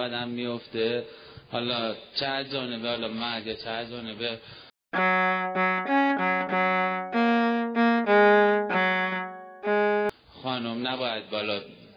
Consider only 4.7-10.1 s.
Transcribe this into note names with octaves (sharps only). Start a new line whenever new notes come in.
F#3
F#3
C#4
F#3
F#3
A#3
A#3
G#3
F#3
G#3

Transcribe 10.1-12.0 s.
خانم نباید بالا